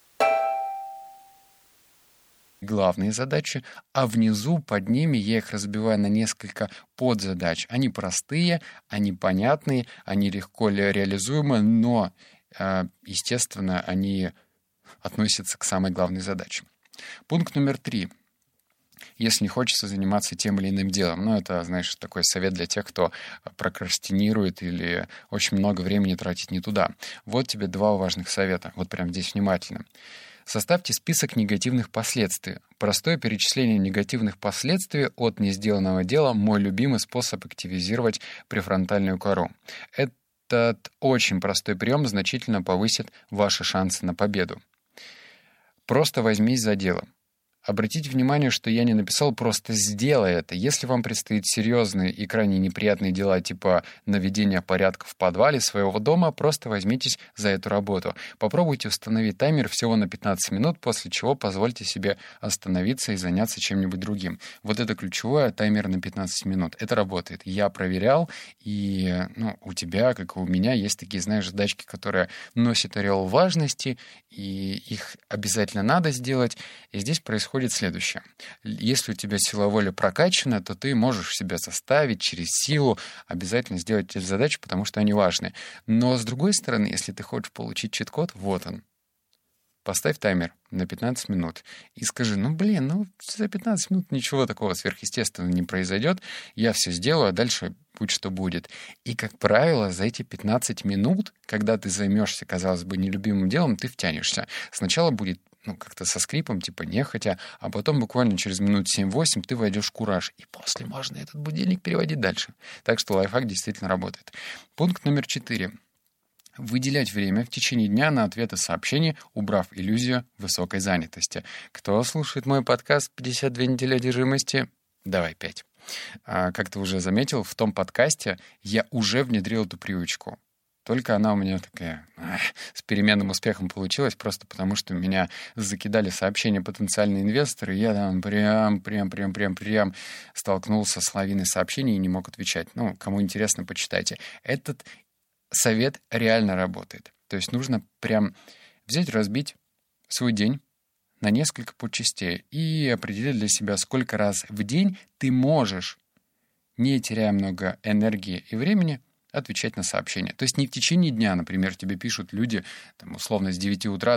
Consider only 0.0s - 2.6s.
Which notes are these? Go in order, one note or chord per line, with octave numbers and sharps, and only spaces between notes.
E5 G5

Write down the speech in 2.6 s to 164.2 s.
главные задачи, а внизу под ними я их разбиваю на несколько подзадач. Они простые, они понятные, они легко реализуемы, но, э, естественно, они относится к самой главной задаче. Пункт номер три. Если не хочется заниматься тем или иным делом, ну, это, знаешь, такой совет для тех, кто прокрастинирует или очень много времени тратит не туда. Вот тебе два важных совета, вот прям здесь внимательно. Составьте список негативных последствий. Простое перечисление негативных последствий от несделанного дела– мой любимый способ активизировать префронтальную кору. Этот очень простой прием значительно повысит ваши шансы на победу. Просто возьмись за дело. Обратите внимание, что я не написал «просто сделай это». Если вам предстоит серьезные и крайне неприятные дела типа наведения порядка в подвале своего дома, просто возьмитесь за эту работу. Попробуйте установить таймер всего на 15 минут, после чего позвольте себе остановиться и заняться чем-нибудь другим. Вот это ключевое, таймер на 15 минут. Это работает. Я проверял, и ну, у тебя, как и у меня, есть такие, знаешь, задачки, которые носят орел важности, и их обязательно надо сделать. И здесь происходит происходит следующее. Если у тебя сила воли прокачана, то ты можешь себя заставить через силу обязательно сделать эти задачи, потому что они важны. Но с другой стороны, если ты хочешь получить чит-код, вот он. поставь таймер на 15 минут и скажи, ну, блин, ну, за 15 минут ничего такого сверхъестественного не произойдет, я все сделаю, а дальше будь что будет. И, как правило, за эти 15 минут, когда ты займешься, казалось бы, нелюбимым делом, ты втянешься. Сначала будет ну, как-то со скрипом, типа нехотя, а потом буквально через минут 7-8 ты войдешь в кураж, и после можно этот будильник переводить дальше. Так что лайфхак действительно работает. Пункт номер 4. Выделять время в течение дня на ответы сообщений, убрав иллюзию высокой занятости. Кто слушает мой подкаст «52 недели одержимости»? Давай пять. А, как ты уже заметил, в том подкасте я уже внедрил эту привычку. Только она у меня такая эх, с переменным успехом получилась, просто потому что меня закидали сообщения потенциальные инвесторы, и я там прям, прям, прям, прям, прям столкнулся с лавиной сообщений и не мог отвечать. Ну, кому интересно, почитайте. Этот совет реально работает. То есть нужно прям взять, разбить свой день на несколько подчастей и определить для себя, сколько раз в день ты можешь, не теряя много энергии и времени, отвечать на сообщения. То есть не в течение дня, например, тебе пишут люди, там, условно, с 9 утра